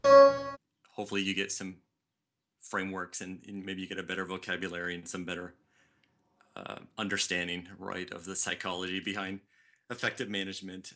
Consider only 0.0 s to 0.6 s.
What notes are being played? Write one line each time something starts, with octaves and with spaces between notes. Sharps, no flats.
C#4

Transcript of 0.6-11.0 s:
hopefully you get some frameworks and, and maybe you get a better vocabulary and some better uh, understanding, right, of the psychology behind effective management.